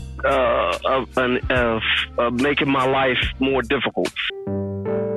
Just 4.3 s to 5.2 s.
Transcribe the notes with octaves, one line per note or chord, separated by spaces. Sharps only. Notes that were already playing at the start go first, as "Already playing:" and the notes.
Already playing: G4
G2 G3
A2 G3 A4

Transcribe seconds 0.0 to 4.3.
uh, of, an, of, of making my life more difficult.